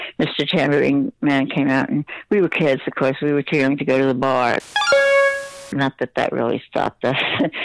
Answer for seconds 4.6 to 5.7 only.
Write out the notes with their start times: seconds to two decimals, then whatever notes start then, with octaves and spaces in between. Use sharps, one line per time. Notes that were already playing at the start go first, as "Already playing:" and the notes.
4.76 G#5
4.81 D6
4.87 F6
4.92 C#5